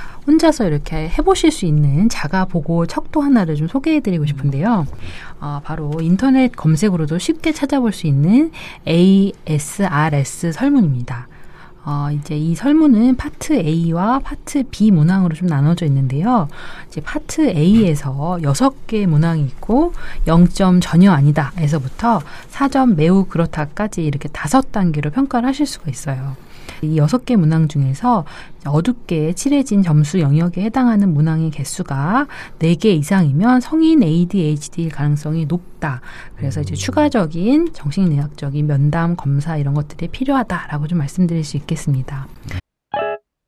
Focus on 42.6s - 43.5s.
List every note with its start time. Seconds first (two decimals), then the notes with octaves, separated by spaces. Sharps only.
42.94 G#5
42.96 D5
42.99 E5
43.01 G#4